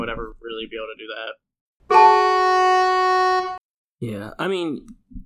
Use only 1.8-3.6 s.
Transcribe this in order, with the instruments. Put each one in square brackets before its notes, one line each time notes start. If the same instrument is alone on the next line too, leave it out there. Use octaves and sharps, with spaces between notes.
[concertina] F#4 [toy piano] G#4 A5